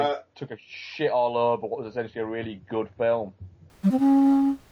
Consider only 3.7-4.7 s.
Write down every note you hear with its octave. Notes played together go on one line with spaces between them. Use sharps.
G3
C4
C#4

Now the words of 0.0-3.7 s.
Uh, took a shit all over what was essentially a really good film.